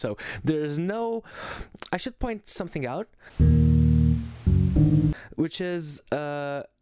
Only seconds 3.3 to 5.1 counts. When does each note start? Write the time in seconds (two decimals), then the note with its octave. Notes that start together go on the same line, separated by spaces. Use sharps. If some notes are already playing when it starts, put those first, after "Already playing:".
3.39 D#2 A#2
4.47 C#2 F#2
4.75 A#1 G#2 D3 D#3